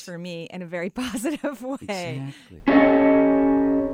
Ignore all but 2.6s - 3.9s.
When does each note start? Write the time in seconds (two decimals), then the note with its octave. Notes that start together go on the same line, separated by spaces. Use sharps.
2.68 C#4 D4 G4 A4 C#5 D#5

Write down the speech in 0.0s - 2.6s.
for me in a very positive way. Exactly.